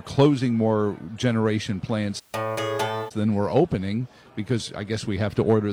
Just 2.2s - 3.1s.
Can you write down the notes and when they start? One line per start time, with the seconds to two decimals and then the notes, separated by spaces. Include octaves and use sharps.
2.34 A2
2.57 A2 G#4
2.79 A2 A4